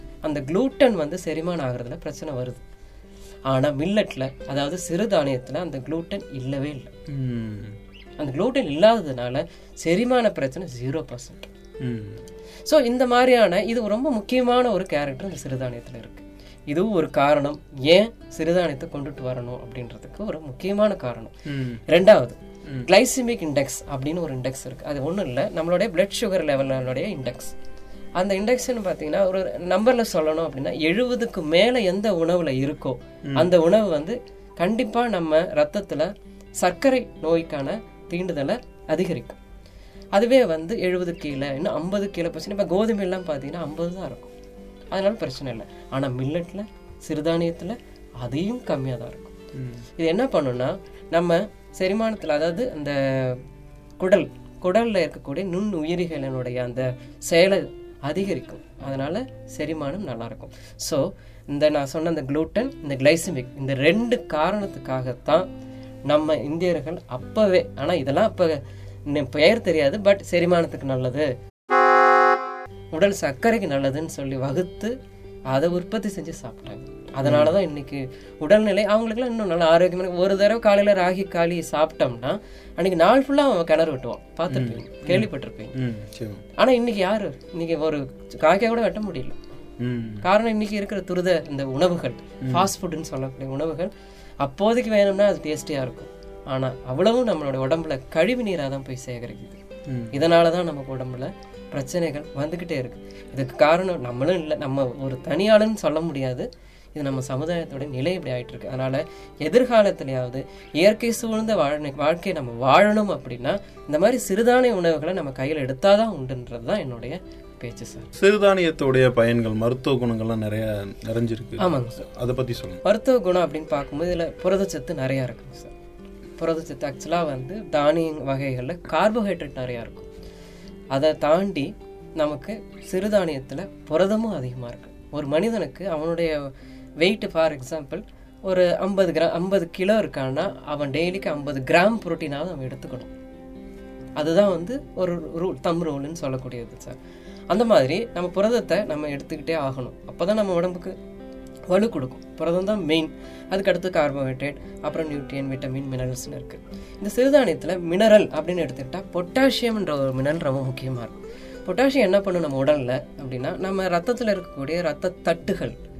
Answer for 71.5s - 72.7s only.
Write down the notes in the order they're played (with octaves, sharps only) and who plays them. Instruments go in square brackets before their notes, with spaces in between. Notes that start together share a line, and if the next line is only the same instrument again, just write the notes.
[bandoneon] C4 F#4 G#4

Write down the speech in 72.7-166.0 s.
உடல் சர்க்கரைக்கு நல்லதுன்னு சொல்லி வகுத்து அதை உற்பத்தி செஞ்சு சாப்பிட்டாங்க. அதனாலதான் இன்னைக்கு உடல்நிலை அவங்களுக்குலாம் இன்னும் நல்லா ஆரோக்கியமான ஒரு தடவை காலையில ராகி காளி சாப்பிட்டோம்னா அன்னைக்கு நாள் ஃபுல்லா அவன் கிணறு வெட்டுவான் பார்த்துருப்பீங்க? கேள்விப்பட்டிருப்பீங்க? ம். சரி. ஆனா இன்னைக்கு யாரு? இன்னைக்கு ஒரு காக்கையை கூட வெட்ட முடியல. காரணம் இன்னைக்கு இருக்கிற துரித இந்த உணவுகள் ஃபாஸ்ட் ஃபுட்னு சொல்லக்கூடிய உணவுகள் அப்போதைக்கு வேணும்னா அது டேஸ்டியா இருக்கும். ஆனா அவ்வளவும் நம்மளோட உடம்புல கழிவு நீரா தான் போய் சேகரிக்குது. இதனால தான் நமக்கு உடம்புல பிரச்சனைகள் வந்துகிட்டே இருக்கு. இதுக்கு காரணம் நம்மளும் இல்லை நம்ம ஒரு தனியாளுன்னு சொல்ல முடியாது. இது நம்ம சமுதாயத்தோட நிலை இப்படி ஆயிட்டு இருக்கு. அதனால எதிர்காலத்திலேயாவது இயற்கை சூழ்ந்த வாழ வாழ்க்கையை நம்ம வாழணும் அப்படின்னா இந்த மாதிரி சிறுதானிய உணவுகளை நம்ம கையில் எடுத்தாதான் உண்டுன்றது தான் என்னுடைய பேச்சு சார். சிறுதானியத்துடைய பயன்கள் மருத்துவ குணங்கள்லாம் நிறைய நிறைஞ்சிருக்கு. ஆமாங்க சார். அதை பத்தி சொல்லுங்க. மருத்துவ குணம் அப்படின்னு பார்க்கும்போது இதில் புரதச்சத்து நிறையா இருக்குங்க சார். புரதச்சத்து ஆக்சுவலாக வந்து தானிய வகைகளில் கார்போஹைட்ரேட் நிறையா இருக்கும். அதை தாண்டி நமக்கு சிறுதானியத்தில் புரதமும் அதிகமாக இருக்கு. ஒரு மனிதனுக்கு அவனுடைய வெயிட் ஃபார் எக்ஸாம்பிள் ஒரு ஐம்பது கிராம் ஐம்பது கிலோ இருக்கான்னா அவன் டெய்லிக்கு ஐம்பது கிராம் புரோட்டீனாவது அவன் எடுத்துக்கணும். அதுதான் வந்து ஒரு ரூல் தம் ரூல்னு சொல்லக்கூடியது சார் அந்த மாதிரி நம்ம புரதத்தை நம்ம எடுத்துக்கிட்டே ஆகணும். அப்போ தான் நம்ம உடம்புக்கு வலு கொடுக்கும். புரதம் தான் மெயின் அதுக்கு அடுத்து கார்போஹைட்ரேட் அப்புறம் நியூட்ரியன் விட்டமின் மினரல்ஸ்னு இருக்குது இந்த சிறுதானியத்தில் மினரல் அப்படின்னு எடுத்துக்கிட்டால் பொட்டாசியம்ன்ற ஒரு மினரல் ரொம்ப முக்கியமாக இருக்கும். பொட்டாசியம் என்ன பண்ணும் நம்ம உடலில் அப்படின்னா நம்ம ரத்தத்தில் இருக்கக்கூடிய ரத்த தட்டுகள்